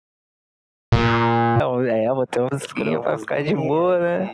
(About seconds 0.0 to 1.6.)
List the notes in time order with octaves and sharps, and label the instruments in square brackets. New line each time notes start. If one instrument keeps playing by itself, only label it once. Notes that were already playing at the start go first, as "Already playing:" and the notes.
[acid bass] A#2